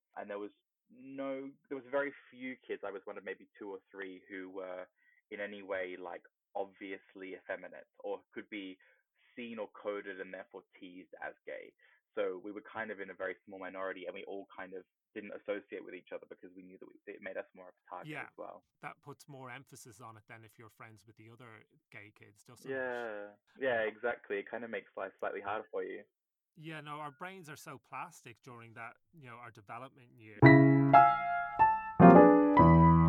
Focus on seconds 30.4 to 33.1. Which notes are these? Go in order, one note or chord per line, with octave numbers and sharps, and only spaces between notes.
C#3 E4 A#6 B6
F5 G#5 E6
A5
F3 F#3 A#3 C4 F4 G4
D4 G#4 B4 D5
E2 B5